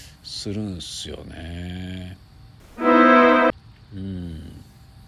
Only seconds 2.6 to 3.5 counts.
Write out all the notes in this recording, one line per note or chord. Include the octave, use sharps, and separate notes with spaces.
B3 D#4 E4 C5